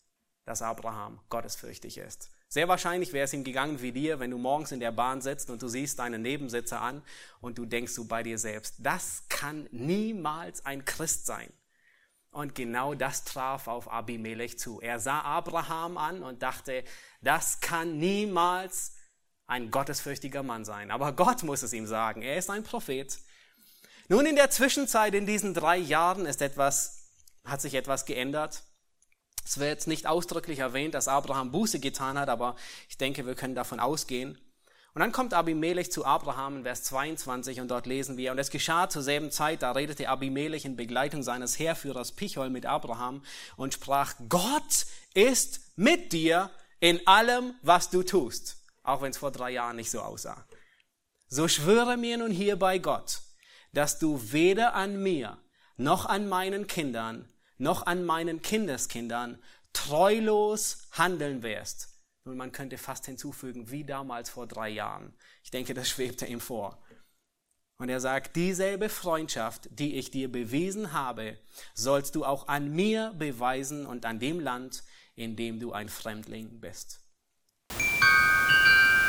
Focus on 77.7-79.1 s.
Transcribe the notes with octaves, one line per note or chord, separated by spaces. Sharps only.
D7
C#6 D#6 F#6 G6 C#7
G6 F7 F#7
F6 G6 D7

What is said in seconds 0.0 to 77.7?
dass Abraham gottesfürchtig ist. Sehr wahrscheinlich wäre es ihm gegangen wie dir, wenn du morgens in der Bahn sitzt und du siehst deinen Nebensitzer an und du denkst so bei dir selbst, das kann niemals ein Christ sein. Und genau das traf auf Abimelech zu. Er sah Abraham an und dachte, das kann niemals ein gottesfürchtiger Mann sein. Aber Gott muss es ihm sagen. Er ist ein Prophet. Nun, in der Zwischenzeit, in diesen drei Jahren, ist etwas, hat sich etwas geändert. Es wird nicht ausdrücklich erwähnt, dass Abraham Buße getan hat, aber ich denke, wir können davon ausgehen. Und dann kommt Abimelech zu Abraham in Vers 22 und dort lesen wir, und es geschah zur selben Zeit, da redete Abimelech in Begleitung seines Heerführers Pichol mit Abraham und sprach, Gott ist mit dir in allem, was du tust, auch wenn es vor drei Jahren nicht so aussah. So schwöre mir nun hier bei Gott, dass du weder an mir noch an meinen Kindern noch an meinen Kindeskindern treulos handeln wirst. Nun, man könnte fast hinzufügen, wie damals vor drei Jahren. Ich denke, das schwebte ihm vor. Und er sagt, dieselbe Freundschaft, die ich dir bewiesen habe, sollst du auch an mir beweisen und an dem Land, in dem du ein Fremdling bist.